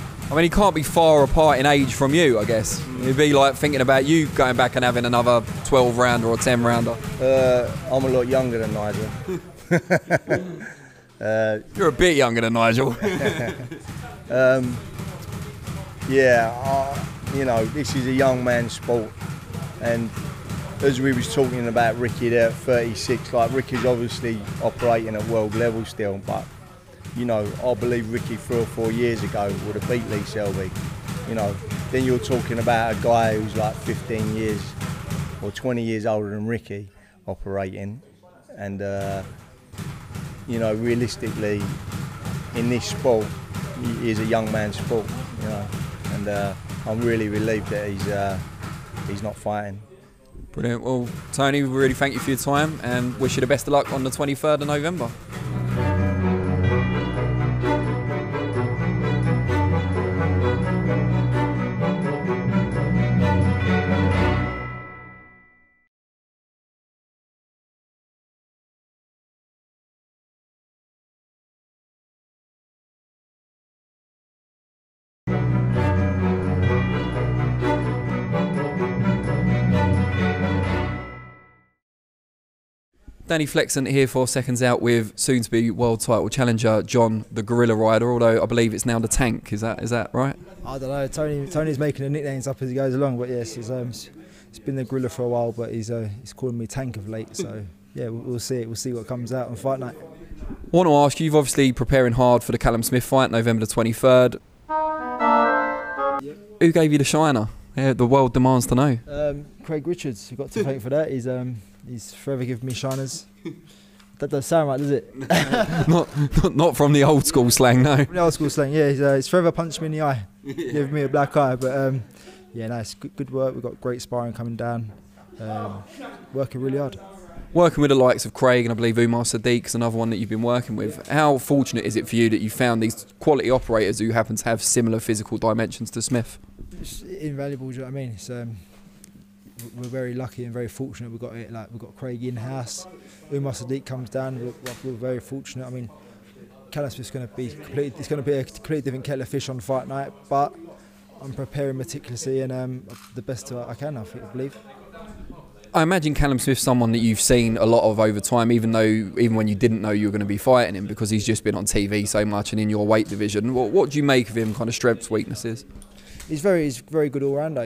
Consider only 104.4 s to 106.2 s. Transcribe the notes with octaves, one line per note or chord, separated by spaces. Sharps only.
D#4
B3
A#3 D4 E5 E6
C5
C#4 G#4